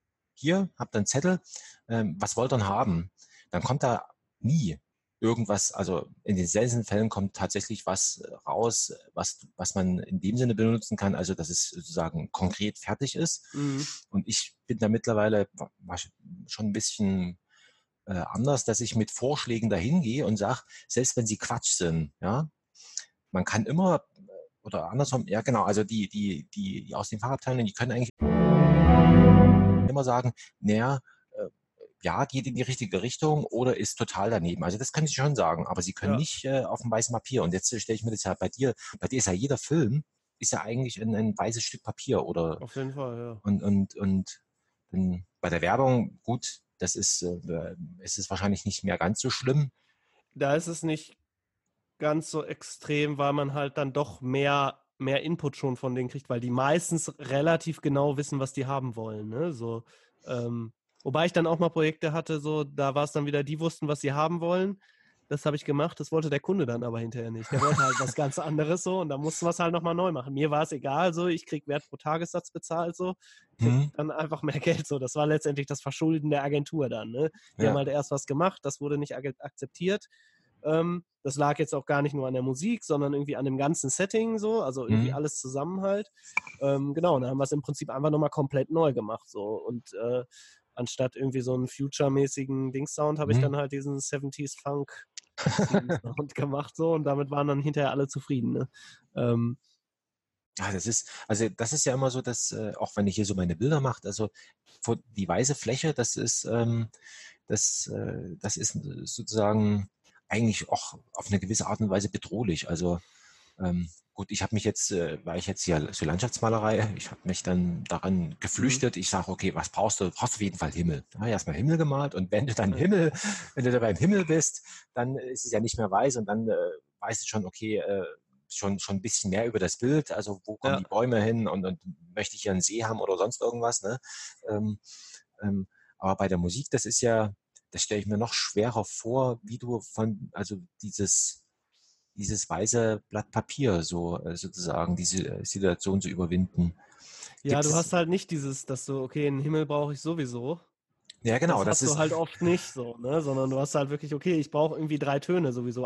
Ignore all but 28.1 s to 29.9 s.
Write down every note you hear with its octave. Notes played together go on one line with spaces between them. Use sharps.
D2 E3 F3
G#1 G2 G3 B3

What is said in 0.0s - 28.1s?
hier, habt ihr einen Zettel, äh, was wollt ihr haben? Dann kommt da nie irgendwas, also in den seltensten Fällen kommt tatsächlich was äh, raus, was, was man in dem Sinne benutzen kann, also dass es sozusagen konkret fertig ist. Mhm. Und ich bin da mittlerweile schon ein bisschen äh, anders, dass ich mit Vorschlägen dahin gehe und sage, selbst wenn sie Quatsch sind, ja, man kann immer äh, oder andersrum, ja genau, also die, die, die, die aus den Fachabteilungen, die können eigentlich